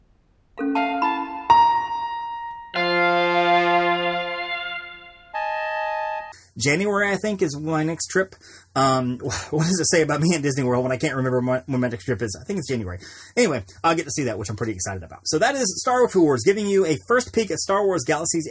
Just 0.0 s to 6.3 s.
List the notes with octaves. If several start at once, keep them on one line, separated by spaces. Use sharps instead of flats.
C#4 A4 F5
E5 F5 G5 A5
E4 F#5 A5 B5
A#5
F3 F4 F5
D#5 G#5 A5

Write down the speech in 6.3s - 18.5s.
January, I think, is my next trip. Um, what does it say about me at Disney World when I can't remember when my next trip is? I think it's January. Anyway, I'll get to see that, which I'm pretty excited about. So that is Star Wars Wars giving you a first peek at Star Wars Galaxy's